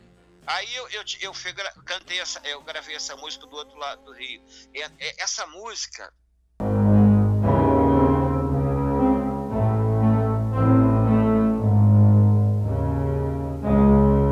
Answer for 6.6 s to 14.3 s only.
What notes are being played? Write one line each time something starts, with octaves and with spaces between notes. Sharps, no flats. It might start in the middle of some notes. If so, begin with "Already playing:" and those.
Already playing: G#1 G#2
G#3
D#2 C#3 E3
C4
C#2 C#3
C4
A1 A2 A3
A3
A1 A2 C4
A3
G#1 G#2
D#2 C#3
C#2 C#3 G#3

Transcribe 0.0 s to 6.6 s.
Aí eu, eu, eu cantei essa, eu gravei essa música do outro lado do rio. E, essa música